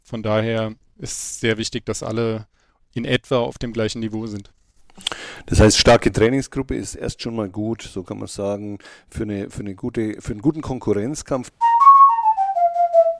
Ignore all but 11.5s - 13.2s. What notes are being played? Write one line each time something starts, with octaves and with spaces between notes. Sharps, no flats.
A#5
C#6
C#6
A#5
A5
G5
F5
F5
E5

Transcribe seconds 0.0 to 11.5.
von daher ist sehr wichtig, dass alle in etwa auf dem gleichen Niveau sind. Das heißt, starke Trainingsgruppe ist erst schon mal gut, so kann man sagen, für, eine, für, eine gute, für einen guten Konkurrenzkampf,